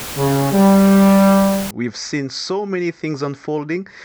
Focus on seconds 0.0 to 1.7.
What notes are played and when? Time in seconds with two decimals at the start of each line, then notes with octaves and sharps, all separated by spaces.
0.17 C#3
0.52 G3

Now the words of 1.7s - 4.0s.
We've seen so many things unfolding